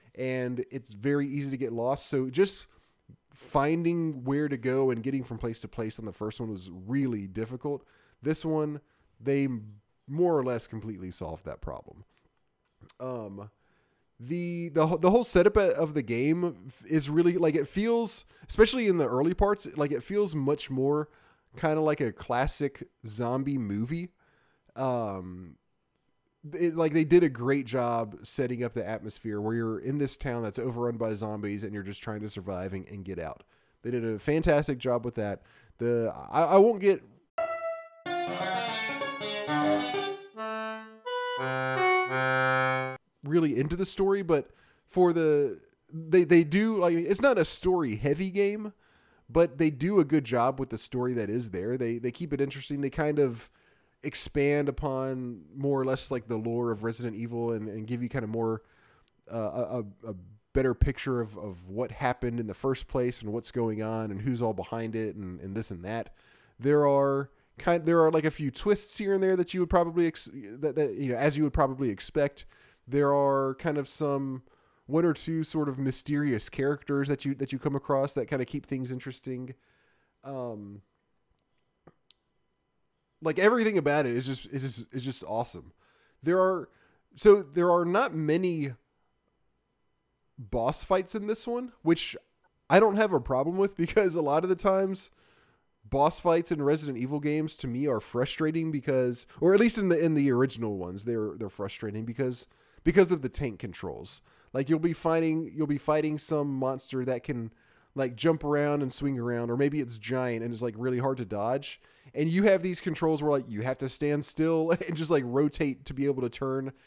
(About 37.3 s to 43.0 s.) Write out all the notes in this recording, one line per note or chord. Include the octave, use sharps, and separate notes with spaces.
E5
F4
F2
F#3
A#3
A3
C#4
C#5
G#3
D3
G2
B3
G4
A3
B4
C3
F#4
C3